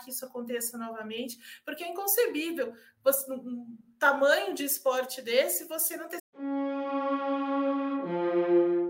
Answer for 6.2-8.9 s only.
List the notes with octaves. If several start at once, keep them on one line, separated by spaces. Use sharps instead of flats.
C#4
F3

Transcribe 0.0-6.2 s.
que isso aconteça novamente, porque é inconcebível você, um tamanho de esporte desse você não ter